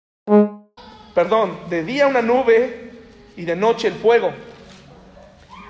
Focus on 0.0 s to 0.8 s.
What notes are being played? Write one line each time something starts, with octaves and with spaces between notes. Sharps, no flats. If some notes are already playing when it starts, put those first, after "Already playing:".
G#3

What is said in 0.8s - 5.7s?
perdón, de día una nube y de noche el fuego